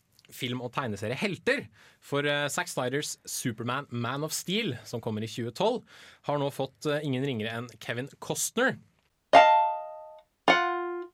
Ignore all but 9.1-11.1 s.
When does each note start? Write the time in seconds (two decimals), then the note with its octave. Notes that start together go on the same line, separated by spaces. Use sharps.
9.33 D#5 F5 A5
10.48 F4 F#5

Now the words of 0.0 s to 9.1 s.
film- og tegneseriehelter. For uh, Zack Snyders Superman Man of Steel, som kommer i 2012, har nå fått ingen ringere enn Kevin Costner